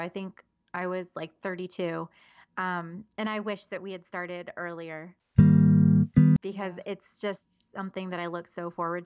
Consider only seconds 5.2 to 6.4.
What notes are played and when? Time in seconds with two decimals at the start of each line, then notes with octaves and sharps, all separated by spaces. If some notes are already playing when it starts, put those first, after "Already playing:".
5.38 G#2 D#3 G3 A#3
6.17 D#3 G3 B3